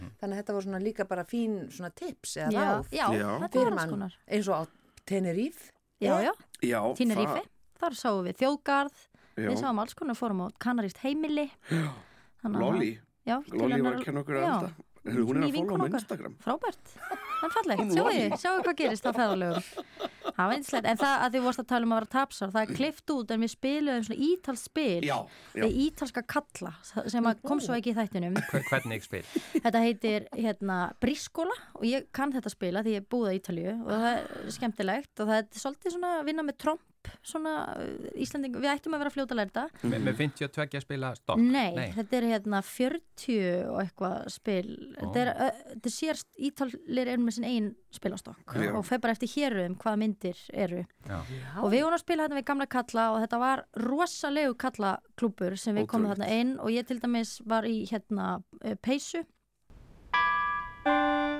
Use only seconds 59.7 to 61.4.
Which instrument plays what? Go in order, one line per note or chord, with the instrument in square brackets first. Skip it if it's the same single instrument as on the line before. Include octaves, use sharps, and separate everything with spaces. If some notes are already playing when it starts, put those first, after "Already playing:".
[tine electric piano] B5 D6 G#6
[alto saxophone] D4 [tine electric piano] G5 C6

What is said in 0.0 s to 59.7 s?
Þannig að þetta var svona líka bara fín svona tips eða já, ráð já, Já. fyrir mann eins og á Tenerife. já, já, já Tínerífi, þar sáum við þjóðgarð. Já. við sáum alls konar, fórum á kanaríst heimili til Lolly var að kenna okkur að þetta Hún er að vinkona á. Instagram. Frábært, en fallegt, sjáu Lolly. þið, sjáu hvað gerist á ferðalögum. Það var einslegt, en það að þið vorst að tala um að vera tapsar, það er klift út en við spiluðum svona ítalst spil Já, já. við ítalska kalla sem kom svo ekki í þættinum. Hver- Hvernig spil? Þetta heitir hérna Brískóla og ég kann þetta spila því ég er búið á Ítalíu og það er skemmtilegt og það er svolítið svona að vinna með tromp svona uh, Íslanding, við ættum að vera fljóta að læra þetta Me, með 52 að spila stokk? Nei, þetta er hérna 40 og eitthvað spil þetta er, uh, þetta er sér ítalir eru með sinn eigin spilastokk Já. og feð bara eftir hérum hvaða myndir eru Já. og við vorum að spila hérna við gamla kalla og þetta var rosalegu kallaklúpur sem við komum Ótrúlegt. þarna inn og ég til dæmis var í hérna uh, peysu